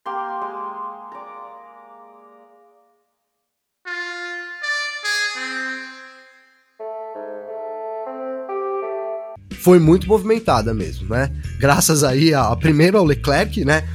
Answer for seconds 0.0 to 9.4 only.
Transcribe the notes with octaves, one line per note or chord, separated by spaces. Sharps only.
A#3 G4 C6
G#3
D5 A#5
F4
D5
G#4
C4
A3
G#2
A3
C4
G4
A3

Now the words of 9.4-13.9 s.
Foi muito movimentada mesmo, né? Graças aí a, primeiro ao Leclerc, né?